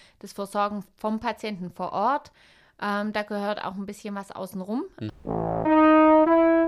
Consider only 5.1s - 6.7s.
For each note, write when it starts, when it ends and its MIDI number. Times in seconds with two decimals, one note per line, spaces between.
5.26 5.61 33
5.65 6.22 63
6.26 6.64 64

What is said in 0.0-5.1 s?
das Versorgen vom Patienten vor Ort. Ähm, da gehört auch ein bisschen was außenrum, Mhm.